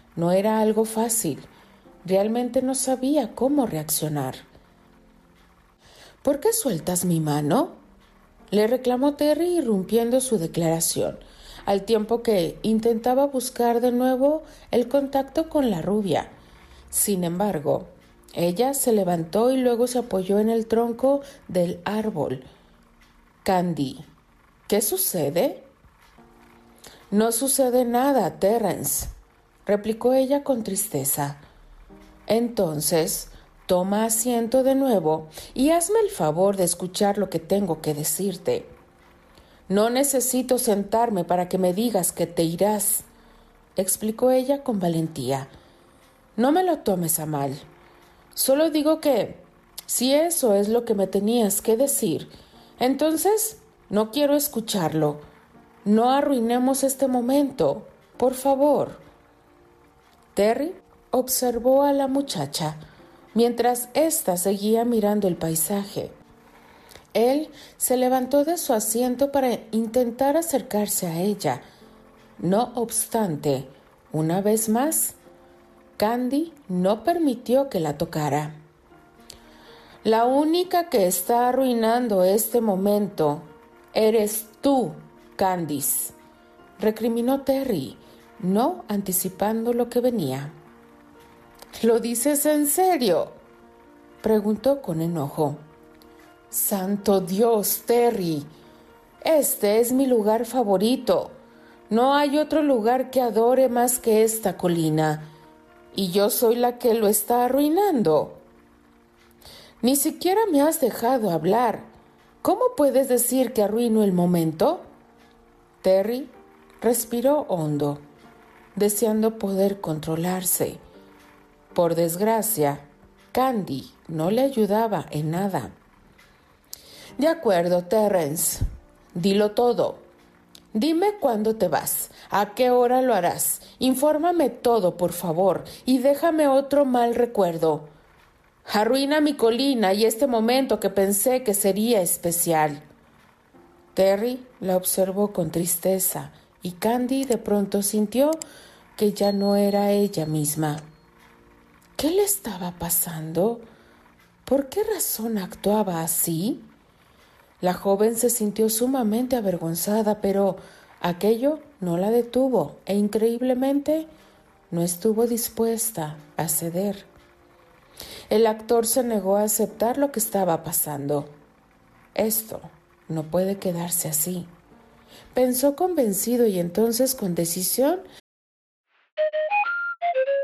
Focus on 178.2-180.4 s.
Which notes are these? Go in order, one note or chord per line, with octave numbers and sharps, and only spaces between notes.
D#5
D#5
G#5
F6
F5
C5
C#5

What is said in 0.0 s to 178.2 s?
no era algo fácil. Realmente no sabía cómo reaccionar. ¿Por qué sueltas mi mano? le reclamó Terry irrumpiendo su declaración al tiempo que intentaba buscar de nuevo el contacto con la rubia. Sin embargo, ella se levantó y luego se apoyó en el tronco del árbol. Candy, ¿qué sucede? No sucede nada, Terence, replicó ella con tristeza. Entonces, toma asiento de nuevo y hazme el favor de escuchar lo que tengo que decirte. No necesito sentarme para que me digas que te irás, explicó ella con valentía. No me lo tomes a mal. Solo digo que, si eso es lo que me tenías que decir, entonces no quiero escucharlo. No arruinemos este momento, por favor. Terry observó a la muchacha mientras ésta seguía mirando el paisaje. Él se levantó de su asiento para intentar acercarse a ella. No obstante, una vez más, Candy no permitió que la tocara. La única que está arruinando este momento eres tú, Candice, recriminó Terry, no anticipando lo que venía. ¿Lo dices en serio? preguntó con enojo. Santo Dios, Terry, este es mi lugar favorito. No hay otro lugar que adore más que esta colina, y yo soy la que lo está arruinando. Ni siquiera me has dejado hablar. ¿Cómo puedes decir que arruino el momento? Terry respiró hondo, deseando poder controlarse. Por desgracia, Candy no le ayudaba en nada. De acuerdo, Terence. Dilo todo. Dime cuándo te vas, a qué hora lo harás. Infórmame todo, por favor, y déjame otro mal recuerdo. Arruina mi colina y este momento que pensé que sería especial. Terry la observó con tristeza y Candy de pronto sintió que ya no era ella misma. ¿Qué le estaba pasando? ¿Por qué razón actuaba así? La joven se sintió sumamente avergonzada, pero aquello no la detuvo e increíblemente no estuvo dispuesta a ceder. El actor se negó a aceptar lo que estaba pasando. Esto no puede quedarse así. Pensó convencido y entonces con decisión